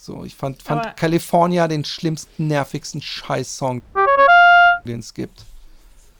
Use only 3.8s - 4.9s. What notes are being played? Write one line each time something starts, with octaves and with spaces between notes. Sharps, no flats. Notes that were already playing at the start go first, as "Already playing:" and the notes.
G4
C#5
C#5
F5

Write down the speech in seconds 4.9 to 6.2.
den es gibt.